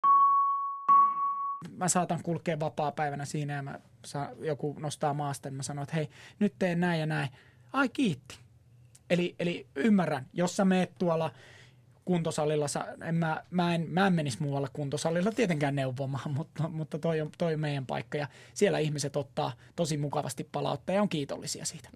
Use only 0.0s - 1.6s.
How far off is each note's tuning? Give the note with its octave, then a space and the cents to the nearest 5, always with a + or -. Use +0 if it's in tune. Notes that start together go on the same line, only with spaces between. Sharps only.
C#6 +10
C#6 +15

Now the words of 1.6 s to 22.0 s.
mä saatan kulkea vapaa-päivänä siinä ja mä saa, joku nostaa maasta, niin mä sanon, että hei, nyt teen näin ja näin. Ai kiitti. Eli, eli ymmärrän, jos sä meet tuolla kuntosalilla, en mä, mä, en, mä en menisi muualla kuntosalilla tietenkään neuvomaan, mutta, mutta toi, on, toi on meidän paikka ja siellä ihmiset ottaa tosi mukavasti palautetta ja on kiitollisia siitä.